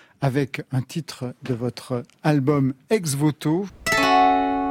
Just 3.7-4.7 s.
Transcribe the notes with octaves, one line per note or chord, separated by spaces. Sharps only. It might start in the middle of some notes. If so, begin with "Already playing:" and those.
E5
A4
C#4
F#4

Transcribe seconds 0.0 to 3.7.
avec un titre de votre album Ex Voto.